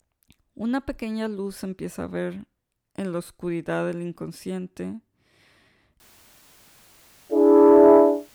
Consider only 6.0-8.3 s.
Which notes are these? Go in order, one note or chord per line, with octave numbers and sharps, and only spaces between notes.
D4 E4 G#4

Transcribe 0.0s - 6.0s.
una pequeña luz empieza a ver en la oscuridad del inconsciente.